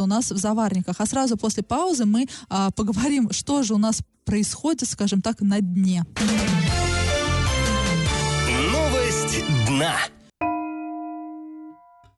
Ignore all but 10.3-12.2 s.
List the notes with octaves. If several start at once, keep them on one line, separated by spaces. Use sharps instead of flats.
D#4 F5 B5 D#7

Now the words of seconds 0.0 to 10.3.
у нас в заварниках. А сразу после паузы мы а, поговорим, что же у нас происходит, скажем так, на дне. Новость дна.